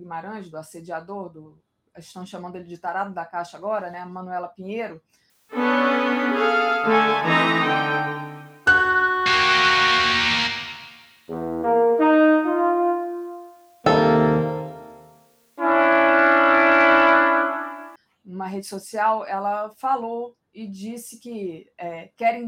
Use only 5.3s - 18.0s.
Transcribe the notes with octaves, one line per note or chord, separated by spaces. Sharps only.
B3 C#4 D4 A4
G#4 A4 F5
D3 A3 A4 G#5
E3 C4 D#4 A#5
D3 G5
F#4 F#6
A#3 G4
E2
A#3
D#4
F4
D#2 C3 G3 A#3 D#4 A4 A5
C#4 D4 E4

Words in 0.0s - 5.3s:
Guimarães, do assediador, do estão chamando ele de tarado da Caixa agora, né? Manuela Pinheiro,